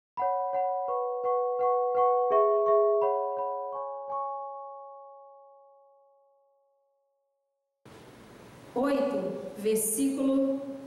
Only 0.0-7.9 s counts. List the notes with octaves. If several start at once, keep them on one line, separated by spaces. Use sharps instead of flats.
C#5 F#5 B5
C#5 F#5 B5
B4 F#5 C#6
B4 F#5 C#6
B4 F#5 C#6
B4 F#5 C#6
G#4 E5 C#6
G#4 E5 C#6
C#5 F#5 B5
C#5 F#5 B5
C#5 G#5 C#6
C#5 G#5 C#6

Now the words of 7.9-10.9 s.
8, versículo.